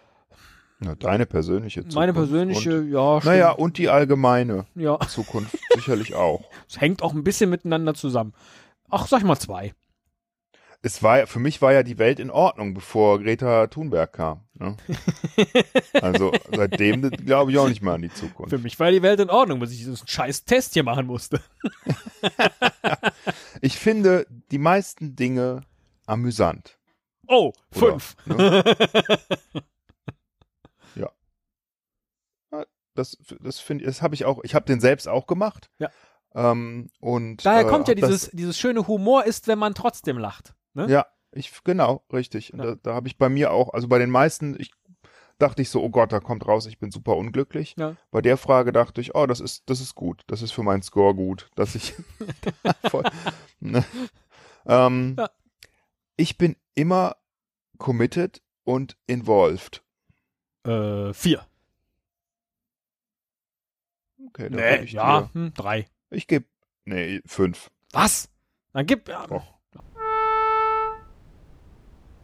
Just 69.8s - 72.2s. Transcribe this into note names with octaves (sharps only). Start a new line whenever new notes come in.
A4